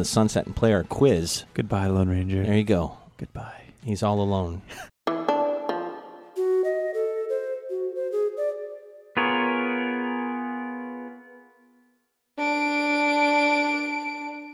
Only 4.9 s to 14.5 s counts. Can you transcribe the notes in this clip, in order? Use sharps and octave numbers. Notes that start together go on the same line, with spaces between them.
E3
D4
F3
F#4
D#5
A4
C5
F#4
C5
G#4
D5
B3 F4 G#4 A#4 C#5
D4 D7